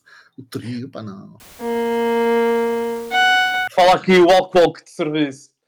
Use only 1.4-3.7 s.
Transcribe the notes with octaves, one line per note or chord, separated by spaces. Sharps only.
A#3
F#5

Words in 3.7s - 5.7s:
Fala aqui o álcool que te serviço.